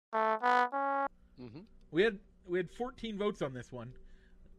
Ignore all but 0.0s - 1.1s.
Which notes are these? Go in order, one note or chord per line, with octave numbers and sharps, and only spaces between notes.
A3
B3
C#4